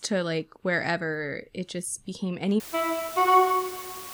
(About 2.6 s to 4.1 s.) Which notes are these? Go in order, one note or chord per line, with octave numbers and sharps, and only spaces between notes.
E4
F#4
F#4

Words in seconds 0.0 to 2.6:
to like wherever. It just became any